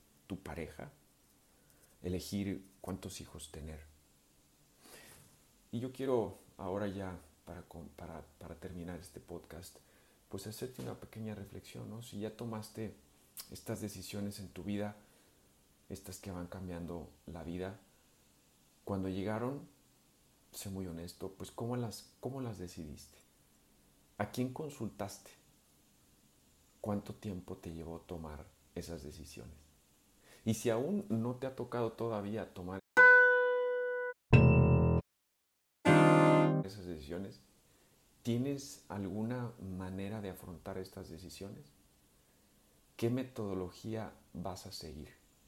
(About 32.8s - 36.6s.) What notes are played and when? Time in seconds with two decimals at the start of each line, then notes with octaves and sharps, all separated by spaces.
32.97 B4
34.33 E1 C3 A3 E7
35.86 D#3 G3 C4 D4 D#4 F4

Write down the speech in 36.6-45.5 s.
esas decisiones, ¿tienes alguna manera de afrontar estas decisiones? ¿Qué metodología vas a seguir?